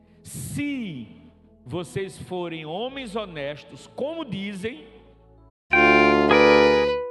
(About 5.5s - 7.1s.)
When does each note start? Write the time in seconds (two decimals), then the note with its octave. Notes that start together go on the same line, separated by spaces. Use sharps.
5.73 D2 F4 G5
6.31 G#4 A#4 B4 D5